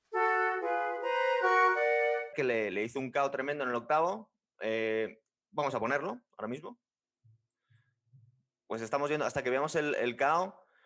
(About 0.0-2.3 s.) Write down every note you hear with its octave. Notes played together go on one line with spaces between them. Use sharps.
F#4 A4
F4 G#4 B4
B4 C5 A#5
F#4 A#4 C#6 F#6
A#4 D5 F#5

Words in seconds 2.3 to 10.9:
que le, hizo un KO tremendo en el octavo, eh, vamos a ponerlo ahora mismo. Pues estamos viendo, hasta que veamos el, el KO,